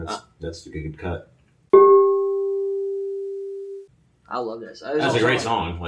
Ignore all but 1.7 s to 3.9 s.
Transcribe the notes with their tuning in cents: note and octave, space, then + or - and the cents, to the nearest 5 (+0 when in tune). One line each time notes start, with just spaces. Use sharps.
G4 +5